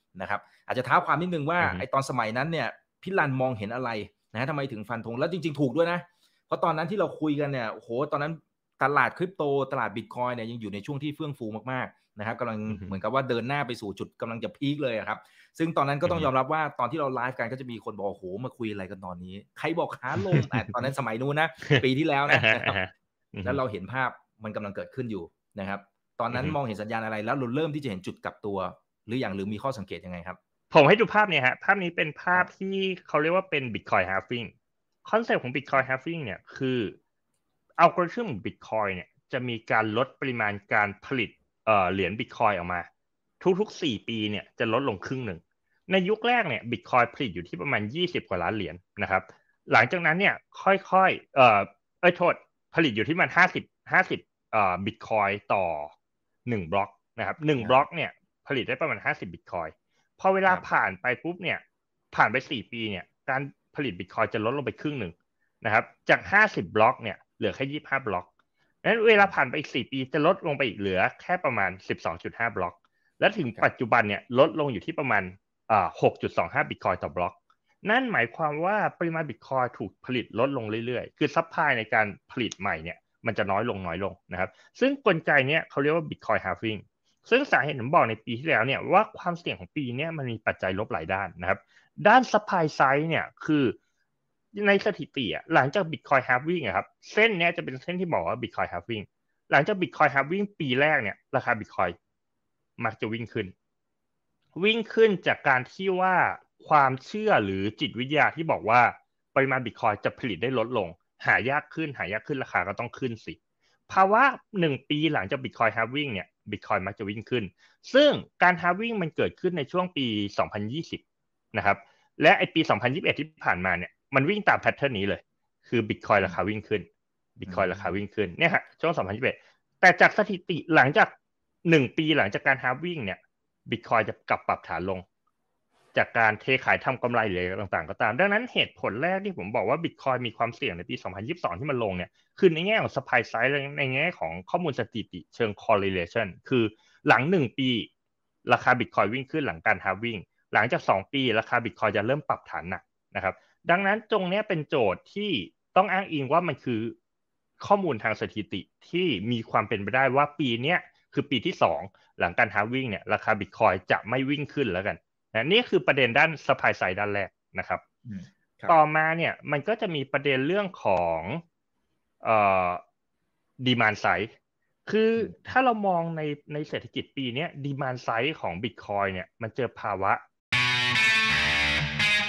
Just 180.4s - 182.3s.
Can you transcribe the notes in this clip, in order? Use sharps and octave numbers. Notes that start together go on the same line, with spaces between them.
B2
A3
D2
G#3